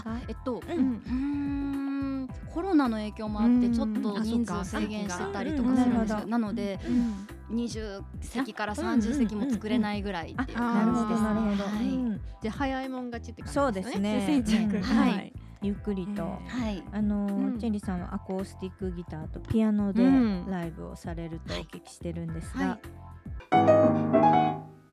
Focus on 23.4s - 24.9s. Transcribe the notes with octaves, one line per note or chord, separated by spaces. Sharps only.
G#1 G#2 E3 F#5
D#5
D#2 D#3
D#2 D#3 E5
G#5
F#5